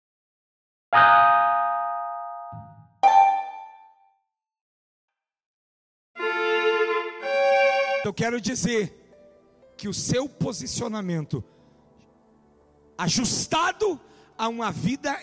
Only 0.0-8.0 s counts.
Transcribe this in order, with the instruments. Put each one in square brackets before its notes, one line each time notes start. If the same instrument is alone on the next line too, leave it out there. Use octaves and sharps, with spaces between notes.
[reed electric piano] F5 G#5 A#5 D#6 F#6 G6
[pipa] G5 A5
[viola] F4 A4
C#5 G5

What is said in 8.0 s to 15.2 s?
eu quero dizer que o seu posicionamento, ajustado a uma vida